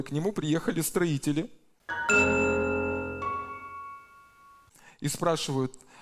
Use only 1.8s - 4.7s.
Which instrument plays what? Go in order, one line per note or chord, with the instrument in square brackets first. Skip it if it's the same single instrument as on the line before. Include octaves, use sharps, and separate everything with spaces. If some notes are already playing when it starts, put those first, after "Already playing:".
[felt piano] A#5 F#6 G#6
[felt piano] F1 G#3 [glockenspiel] F6 E7
[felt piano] C#6